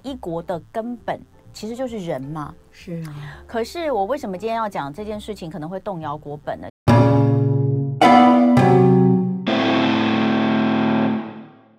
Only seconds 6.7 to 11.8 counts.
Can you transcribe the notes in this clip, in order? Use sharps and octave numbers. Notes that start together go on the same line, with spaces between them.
A#2 C#3
B3 E4 B4 D5 F5 F#5
C3 F#3
A2 A3 C4 E4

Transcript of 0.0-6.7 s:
一国的根本其实就是人嘛。是啊，可是我为什么今天要讲这件事情可能会动摇国本呢？